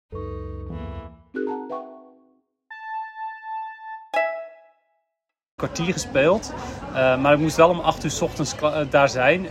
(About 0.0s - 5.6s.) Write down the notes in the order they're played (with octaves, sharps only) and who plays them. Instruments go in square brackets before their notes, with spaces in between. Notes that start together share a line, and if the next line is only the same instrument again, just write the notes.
[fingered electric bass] C#2 F#2 [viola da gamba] D#4 [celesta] A4 B4 C#6
[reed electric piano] E2 [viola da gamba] E3 A#3
[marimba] C4 D#4 F#4 G#4 A#4 F#6
F#5 A5 A#5
B4 E5 F#5 G5 C#6
[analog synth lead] A5
[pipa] E5 G#5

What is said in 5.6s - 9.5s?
kwartier gespeeld. Eh, maar ik moest wel om 8 uur 's ochtends eh, daar zijn.